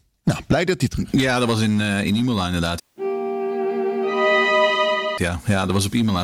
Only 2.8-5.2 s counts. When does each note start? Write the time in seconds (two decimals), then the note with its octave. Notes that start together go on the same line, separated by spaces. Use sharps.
2.99 A#3 G4
4.06 D#5 B5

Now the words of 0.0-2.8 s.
nou, blij dat hij terug Ja, dat was in, uh, in Imola inderdaad.